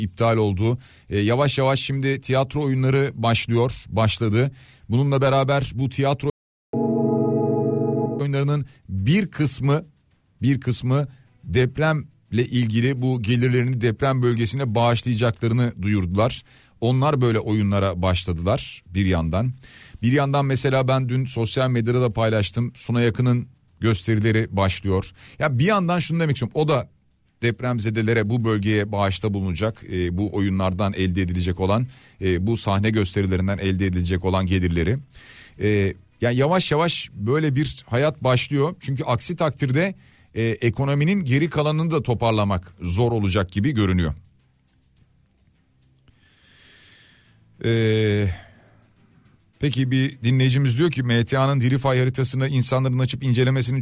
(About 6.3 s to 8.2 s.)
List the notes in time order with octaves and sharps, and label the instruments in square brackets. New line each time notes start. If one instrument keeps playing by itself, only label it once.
[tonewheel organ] A#2 C#3 A3 A#3 E4 G#4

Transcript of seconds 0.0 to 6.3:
iptal oldu. E, yavaş yavaş şimdi tiyatro oyunları başlıyor, başladı. Bununla beraber bu tiyatro